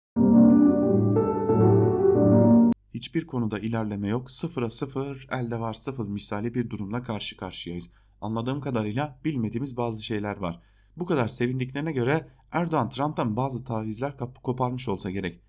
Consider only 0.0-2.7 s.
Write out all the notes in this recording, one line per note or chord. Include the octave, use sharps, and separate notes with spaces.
C3 G3 A#3
D4
D4
F#4
A2 G3 G4
A4
A2 F#3 A4
F#4
G4
F#4
G4
A2 F#3 D4
A#3